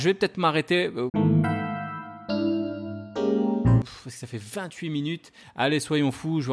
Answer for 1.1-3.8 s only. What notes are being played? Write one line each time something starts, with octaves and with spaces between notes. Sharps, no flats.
G#2 D#3 E3 A3 A#3
F5 F#5 B5 E6 G6
G#2 D4 E4 F6
G#3 A#3 C#4 G4 A#4
A#1 C3 G3 E4 C5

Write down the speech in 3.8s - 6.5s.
parce que ça fait 28 minutes. Allez, soyons fous, je vais